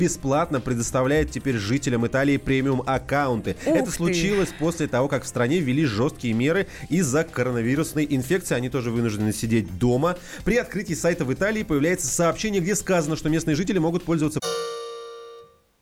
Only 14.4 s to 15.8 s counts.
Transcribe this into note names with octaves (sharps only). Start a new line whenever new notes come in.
F4 A#4 C5 D5 F#5